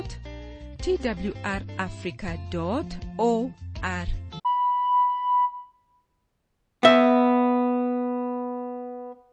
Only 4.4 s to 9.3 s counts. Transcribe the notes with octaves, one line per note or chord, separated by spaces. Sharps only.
B5
B3 E5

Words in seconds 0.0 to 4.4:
twrafrica org.